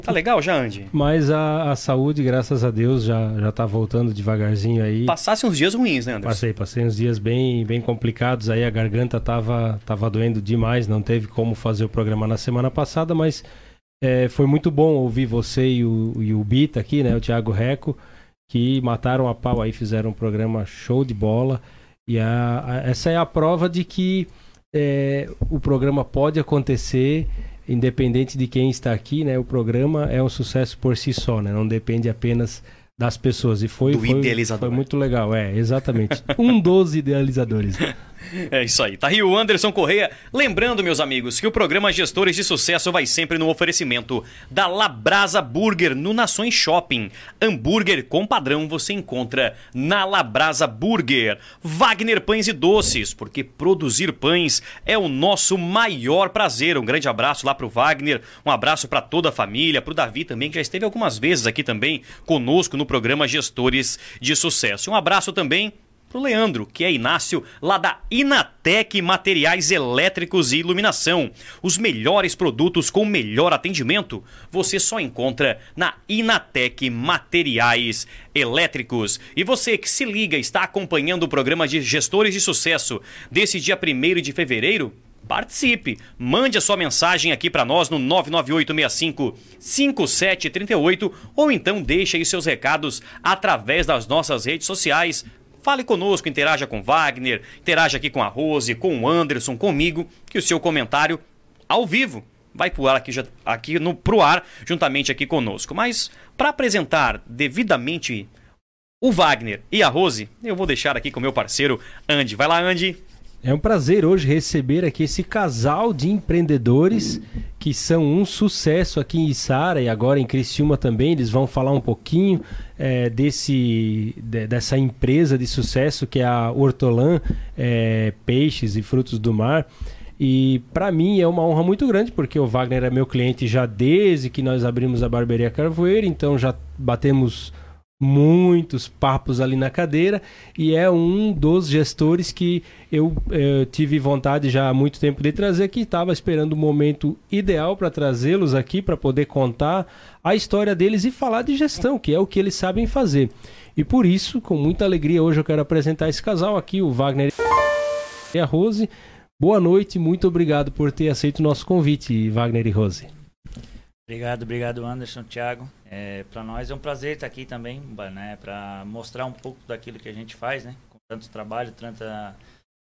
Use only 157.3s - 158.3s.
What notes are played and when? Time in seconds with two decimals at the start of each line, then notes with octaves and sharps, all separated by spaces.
157.39 A#4
157.45 A5
157.51 C6
157.57 D5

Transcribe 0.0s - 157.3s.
Tá legal já, Andy? Mas a, a saúde, graças a Deus, já já tá voltando devagarzinho aí. Passasse uns dias ruins, né, Anderson? Passei, passei uns dias bem bem complicados aí, a garganta tava tava doendo demais, não teve como fazer o programa na semana passada, mas é, foi muito bom ouvir você e o, e o Bita aqui, né, o Thiago Reco, que mataram a pau aí, fizeram um programa show de bola. E a, a, essa é a prova de que é, o programa pode acontecer independente de quem está aqui, né? O programa é um sucesso por si só, né? Não depende apenas das pessoas. E foi, Do foi, idealizador. foi muito legal, é, exatamente. um dos idealizadores. É isso aí. Tá aí o Anderson Correia. Lembrando, meus amigos, que o programa Gestores de Sucesso vai sempre no oferecimento da Labrasa Burger no Nações Shopping. Hambúrguer com padrão você encontra na Labrasa Burger. Wagner Pães e Doces, porque produzir pães é o nosso maior prazer. Um grande abraço lá pro Wagner, um abraço para toda a família, pro Davi também, que já esteve algumas vezes aqui também conosco no programa Gestores de Sucesso. Um abraço também pro Leandro, que é Inácio, lá da Inatec Materiais Elétricos e Iluminação. Os melhores produtos com melhor atendimento você só encontra na Inatec Materiais Elétricos. E você que se liga, está acompanhando o programa de Gestores de Sucesso desse dia 1 de fevereiro? Participe! Mande a sua mensagem aqui para nós no 99865 5738 ou então deixe aí seus recados através das nossas redes sociais Fale conosco, interaja com Wagner, interaja aqui com a Rose, com o Anderson, comigo, que o seu comentário ao vivo vai pro ar aqui, aqui no, pro ar, juntamente aqui conosco. Mas para apresentar devidamente o Wagner e a Rose, eu vou deixar aqui com o meu parceiro Andy. Vai lá, Andy. É um prazer hoje receber aqui esse casal de empreendedores que são um sucesso aqui em Içara e agora em Criciúma também. Eles vão falar um pouquinho é, desse, de, dessa empresa de sucesso que é a Hortolã é, Peixes e Frutos do Mar. E para mim é uma honra muito grande, porque o Wagner é meu cliente já desde que nós abrimos a Barbearia Carvoeira, então já batemos muitos papos ali na cadeira e é um dos gestores que eu, eu eh, tive vontade já há muito tempo de trazer que estava esperando o momento ideal para trazê-los aqui para poder contar a história deles e falar de gestão, que é o que eles sabem fazer. E por isso, com muita alegria, hoje eu quero apresentar esse casal aqui, o Wagner